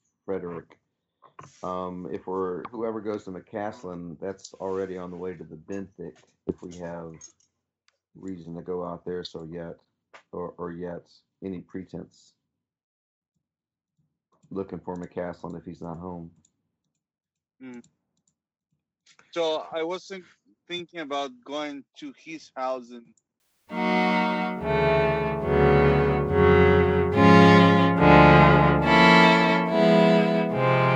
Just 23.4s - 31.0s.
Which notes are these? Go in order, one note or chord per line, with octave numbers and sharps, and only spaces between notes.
F#3 A#3 D#4 F#4
D2 C#3 E3 A3
D2 C#3 F#3 B3
F2 C#3 F#3
G#2 F3 G#3 C#4 F4
D2 D3 F3 G#3
F3 A#3 C#4 E4 A4
F3 G#3 B3 E4
C3 F3 G#3 C4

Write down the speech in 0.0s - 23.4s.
Frederick. Um, if we're whoever goes to McCaslin, that's already on the way to the Benthic. If we have reason to go out there, so yet, or or yet, any pretense. Looking for McCaslin if he's not home. So I wasn't thinking about going to his house and